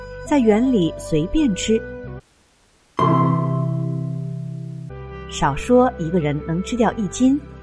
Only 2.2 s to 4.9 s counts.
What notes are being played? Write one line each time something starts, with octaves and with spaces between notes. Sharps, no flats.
C3 E3 E5 C6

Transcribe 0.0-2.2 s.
在园里随便吃，